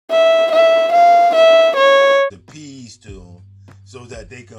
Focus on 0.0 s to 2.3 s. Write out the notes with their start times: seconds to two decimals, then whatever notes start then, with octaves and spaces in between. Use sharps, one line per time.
0.10 E5
0.52 E5
0.93 F5
1.35 E5
1.76 C#5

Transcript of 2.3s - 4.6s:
appease to them so that they can